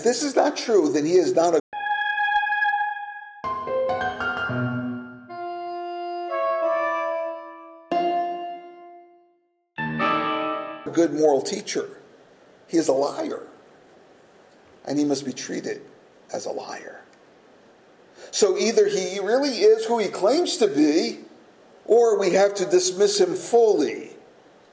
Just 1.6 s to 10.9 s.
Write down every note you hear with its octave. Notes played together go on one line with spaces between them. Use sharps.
G#5
C6
C5
F#5
G6
F6
F6
B2
F4
C#5 E5
E4 D5
F4
D#2 A5
D#4 E4 G4 A4 D5 D#5